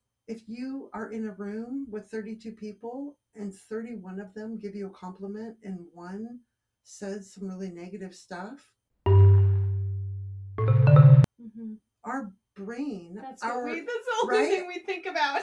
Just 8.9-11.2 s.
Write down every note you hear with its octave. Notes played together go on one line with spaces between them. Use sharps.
G2
A2
C3
D3
C3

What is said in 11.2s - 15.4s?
hmm our brain, That's our, we. That's the only right? thing we think about.